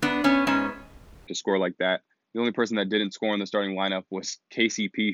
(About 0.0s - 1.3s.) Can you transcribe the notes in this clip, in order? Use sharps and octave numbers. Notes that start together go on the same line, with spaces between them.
B3 D4
B3 C#4
G#2 C#4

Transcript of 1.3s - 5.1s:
to score like that. The only person that didn't score in the starting lineup was KCP,